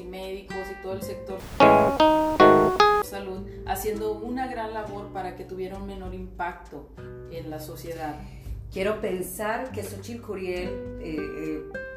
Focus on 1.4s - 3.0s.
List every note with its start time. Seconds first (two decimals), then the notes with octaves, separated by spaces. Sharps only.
1.60 A1 A2 E3 G#3 C#4
2.00 D#4
2.40 G#2 D#3 A3 F#4
2.80 G#4